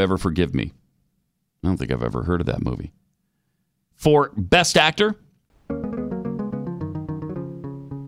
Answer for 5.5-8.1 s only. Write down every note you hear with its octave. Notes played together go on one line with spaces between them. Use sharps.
D#2 A#3 C#4
G#3 B3
A#3
D#2 G#3 B3
F#3 A#3
C#3 F#3 A#3
G#3 B3
C#3 G#3 B3
F3
F#2 D#3
D#3
F#2 D#3
D#3
F#3
C#3 F3
C#3
C#3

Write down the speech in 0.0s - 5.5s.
Ever Forgive Me? I don't think I've ever heard of that movie. For Best Actor,